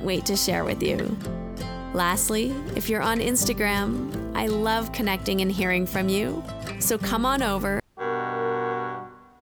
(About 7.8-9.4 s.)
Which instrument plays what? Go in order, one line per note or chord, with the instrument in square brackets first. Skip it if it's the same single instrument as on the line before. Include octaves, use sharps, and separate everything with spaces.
[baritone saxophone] G2 [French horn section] B2 A#4 [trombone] F#4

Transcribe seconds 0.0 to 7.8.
wait to share with you. Lastly, if you're on Instagram, I love connecting and hearing from you. So come on over